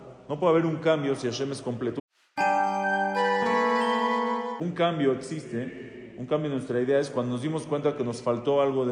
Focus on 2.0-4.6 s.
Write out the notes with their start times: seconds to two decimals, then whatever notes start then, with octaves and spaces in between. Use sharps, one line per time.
2.38 G3 D4 G5 G#5 A#5 G6 D#7
3.15 B4 G#5 B5 A6 F#7
3.42 A3 A#3 B5
3.80 A#5 G7